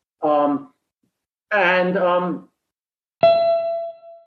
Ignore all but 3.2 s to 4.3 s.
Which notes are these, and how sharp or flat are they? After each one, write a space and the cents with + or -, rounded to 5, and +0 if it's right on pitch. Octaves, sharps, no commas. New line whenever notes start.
E5 +30